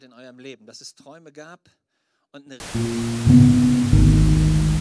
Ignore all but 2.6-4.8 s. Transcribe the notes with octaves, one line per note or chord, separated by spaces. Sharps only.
A#2
G#2 C#3 B3
G#1 D2 D#3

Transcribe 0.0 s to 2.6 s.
in eurem Leben, dass es Träume gab und eine